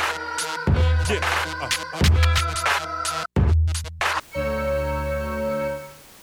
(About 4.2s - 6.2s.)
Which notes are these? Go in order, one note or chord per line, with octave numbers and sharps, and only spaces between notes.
D2 C#5 A#5 E6 G6 C#7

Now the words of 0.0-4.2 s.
Yeah. Uh, uh.